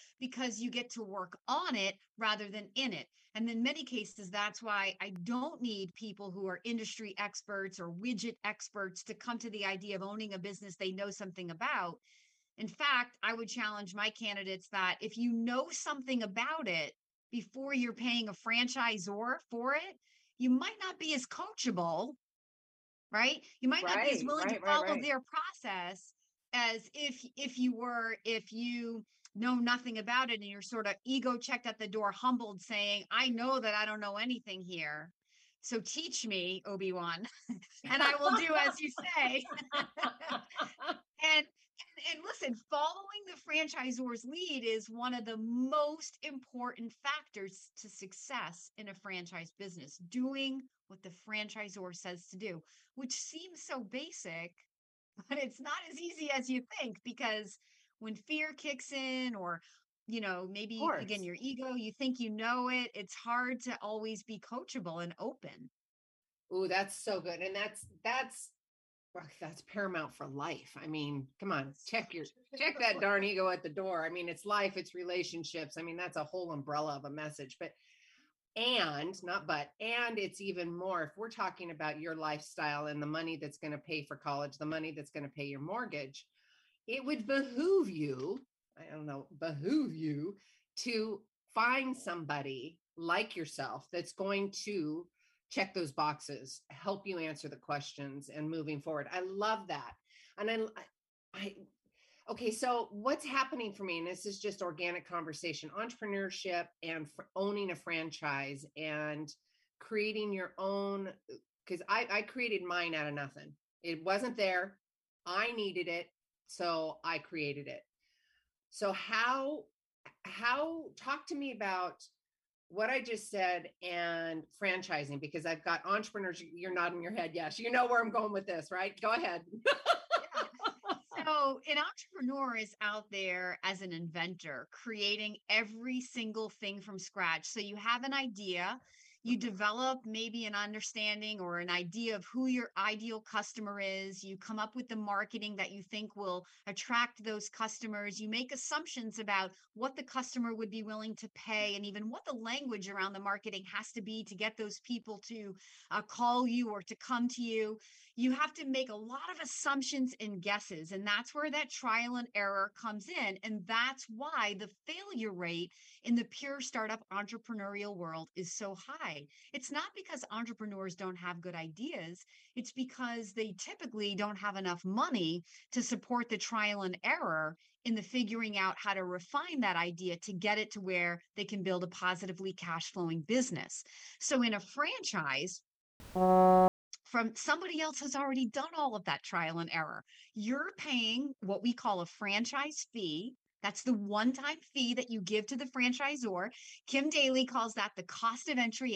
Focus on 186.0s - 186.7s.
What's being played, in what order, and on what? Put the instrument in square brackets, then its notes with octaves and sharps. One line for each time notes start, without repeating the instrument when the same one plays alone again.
[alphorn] F#3